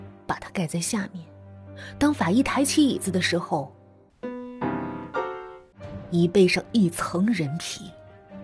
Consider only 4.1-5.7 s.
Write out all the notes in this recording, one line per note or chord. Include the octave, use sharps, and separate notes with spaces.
B3
F2 B2 D#3 E3 G3 C#4
F#4 A4 C5 A#5 D6 F6